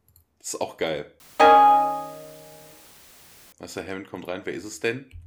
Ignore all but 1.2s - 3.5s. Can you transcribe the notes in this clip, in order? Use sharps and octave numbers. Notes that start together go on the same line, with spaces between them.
D#3 C#4 D#5 G#5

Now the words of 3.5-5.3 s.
Weißt du, Hammond kommt rein, wer ist es denn?